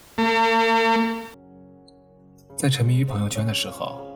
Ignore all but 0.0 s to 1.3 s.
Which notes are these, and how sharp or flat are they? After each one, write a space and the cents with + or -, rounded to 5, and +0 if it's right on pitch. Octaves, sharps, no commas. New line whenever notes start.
A#3 -45